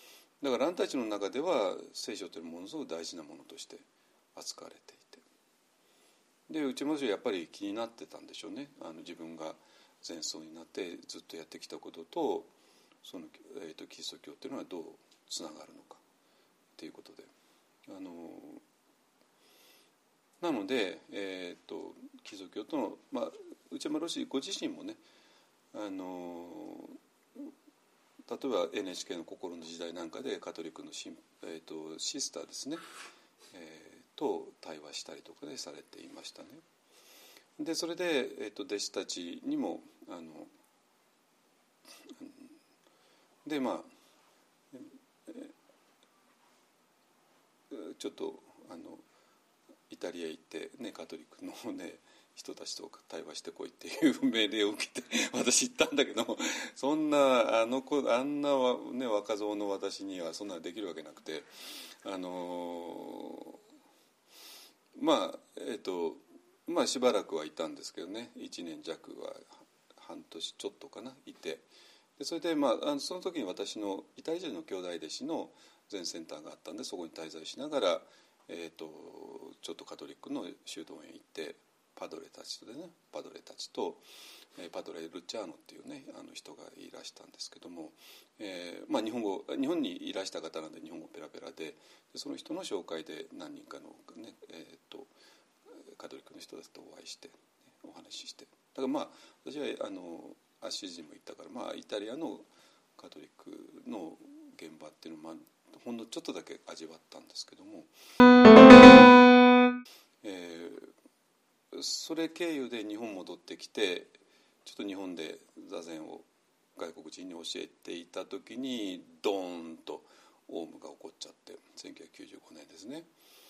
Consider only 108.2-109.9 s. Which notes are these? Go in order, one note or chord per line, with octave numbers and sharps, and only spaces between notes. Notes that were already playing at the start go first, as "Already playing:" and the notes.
Already playing: B3
A3
C4
B3
B3